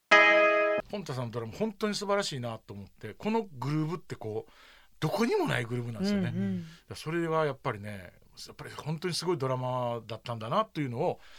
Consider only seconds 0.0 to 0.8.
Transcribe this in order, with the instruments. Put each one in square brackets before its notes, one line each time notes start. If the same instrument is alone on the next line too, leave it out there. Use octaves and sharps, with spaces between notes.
[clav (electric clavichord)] E4 G#4 D#5